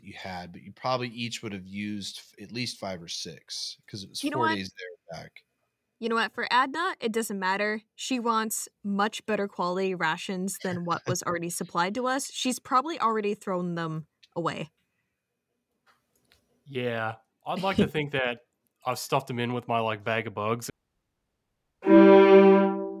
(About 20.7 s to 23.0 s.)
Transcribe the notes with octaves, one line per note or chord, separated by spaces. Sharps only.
G3 E4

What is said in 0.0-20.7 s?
you had, but you probably each would have used f- at least five or six because it was You four days there back. You know what? For Adna, it doesn't matter. She wants much better quality rations than what was already supplied to us. She's probably already thrown them away. yeah. I'd like to think that I've stuffed them in with my like bag of bugs